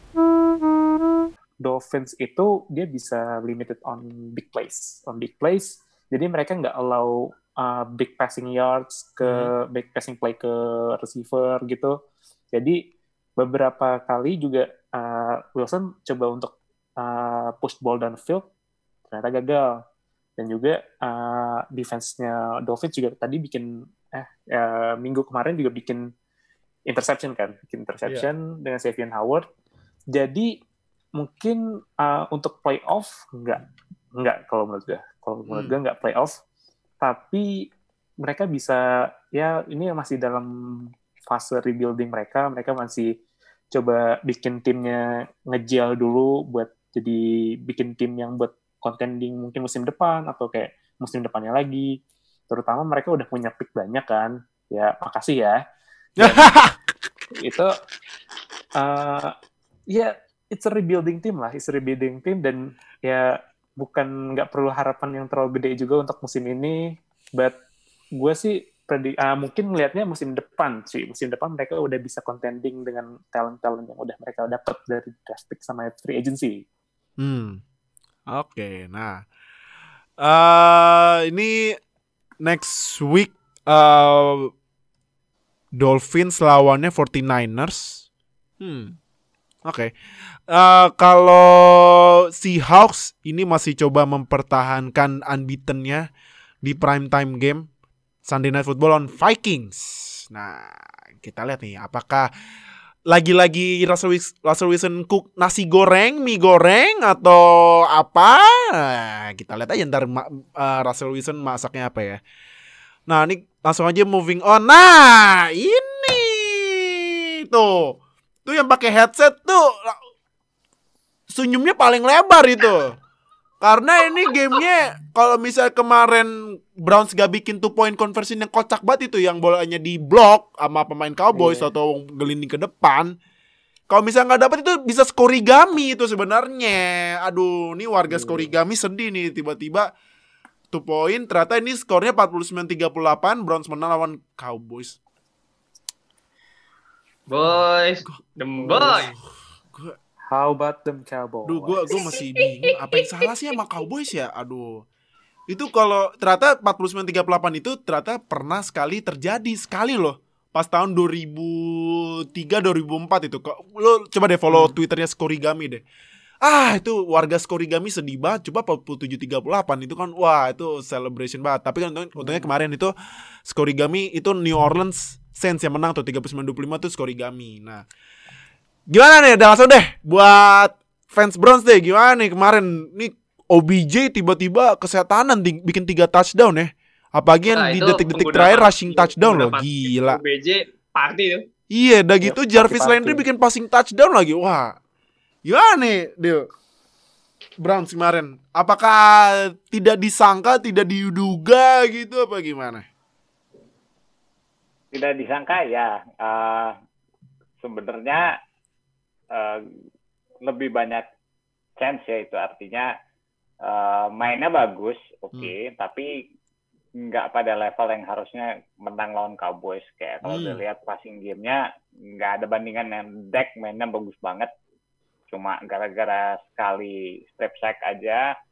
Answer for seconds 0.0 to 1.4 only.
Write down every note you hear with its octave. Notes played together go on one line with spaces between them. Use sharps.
E4
D#4
E4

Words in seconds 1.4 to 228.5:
Dolphins itu dia bisa limited on big plays, on big plays. Jadi mereka nggak allow uh, big passing yards ke big passing play ke receiver gitu. Jadi beberapa kali juga uh, Wilson coba untuk uh, push ball downfield ternyata gagal. Dan juga uh, defense-nya Dolphins juga tadi bikin eh uh, minggu kemarin juga bikin interception kan bikin interception dengan Xavier Howard. Jadi mungkin uh, untuk playoff enggak enggak kalau menurut gue kalau menurut Hmm. gue enggak playoff. Tapi mereka bisa ya ini masih dalam fase rebuilding mereka mereka masih coba bikin timnya ngejel dulu buat jadi bikin tim yang buat contending mungkin musim depan atau kayak musim depannya lagi. Terutama mereka udah punya pick banyak kan. Ya makasih ya. Dan itu uh, ya it's a rebuilding team lah it's a rebuilding team. Dan ya bukan nggak perlu harapan yang terlalu gede juga untuk musim ini. But gue sih predi- ah, mungkin melihatnya musim depan sih musim depan mereka udah bisa contending dengan talent-talent yang udah mereka dapat dari draft pick sama free agency Hmm. Oke, nah. eh ini next week eh Dolphins lawannya 49ers. Hmm. Oke. Eh kalau Seahawks ini masih coba mempertahankan unbeaten-nya di prime time game Sunday Night Football on Vikings. Nah, kita lihat nih apakah lagi-lagi Russell, Wilson cook nasi goreng, mie goreng atau apa? Nah, kita lihat aja ntar eh, Russell Wilson masaknya apa ya. Nah, ini langsung aja moving on. Nah, ini tuh. Tuh yang pakai headset tuh senyumnya paling lebar itu. Karena ini gamenya kalau misal kemarin Browns gak bikin two point conversion yang kocak banget itu yang bolanya di block sama pemain Cowboys Iya. atau gelinding ke depan. Kalau misalnya nggak dapat itu bisa skorigami itu sebenarnya. Aduh, ini warga Iya. skorigami sedih nih tiba-tiba two point ternyata ini skornya 49-38 Browns menang lawan Cowboys. Boys, the boys. Gua, How about them Cowboys? aduh, gua, gua masih bingung. Apa yang salah sih sama Cowboys ya? Aduh. Itu kalau ternyata 4938 itu ternyata pernah sekali terjadi sekali loh. Pas tahun 2003 2004 itu. Lo coba deh follow Twitternya Skorigami deh. Ah, itu warga Skorigami sedih banget. Coba 4738 itu kan wah, itu celebration banget. Tapi kan untungnya, untungnya kemarin itu Skorigami itu New Orleans Saints yang menang tuh 39-25 tuh Skorigami. Nah, gimana nih? Udah langsung deh buat fans Browns deh. Gimana nih kemarin nih OBJ tiba-tiba kesetanan bikin tiga touchdown ya. Apalagi yang Nah, di detik-detik terakhir rushing touchdown loh. Gila. OBJ party tuh. Iya, udah gitu Yep, Jarvis party-party. Landry bikin passing touchdown lagi. Wah. Gimana nih, Dio? Browns kemarin. Apakah tidak disangka, tidak diduga gitu apa gimana? tidak disangka ya eh, sebenarnya eh, lebih banyak chance ya itu. Artinya eh, mainnya bagus oke tapi nggak pada level yang harusnya menang lawan Cowboys. Kayak kalau Hmm. udah lihat passing gamenya nggak ada bandingan yang deck mainnya bagus banget. Cuma gara-gara sekali step sack aja